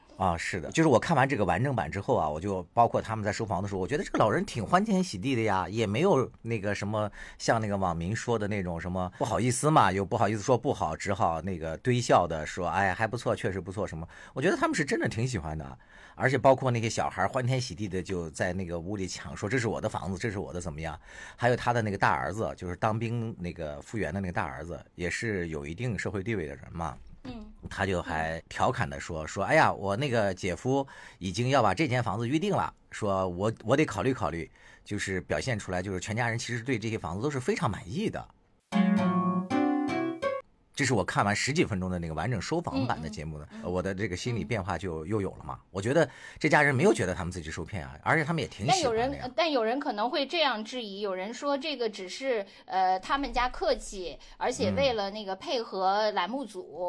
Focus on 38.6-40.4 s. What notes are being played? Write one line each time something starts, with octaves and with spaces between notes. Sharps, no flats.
F#3 G#3 F4
A2 F3 F#3
C4 D4 F#4
C3 E4 F#4
C5 C#5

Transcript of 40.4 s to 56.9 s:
这是我看完十几分钟的那个完整收房版的节目呢，我的这个心理变化就又有了嘛。我觉得这家人没有觉得他们自己受骗啊，而且他们也挺喜欢但有人，但有人可能会这样质疑，有人说这个只是呃他们家客气，而且为了那个配合栏目组。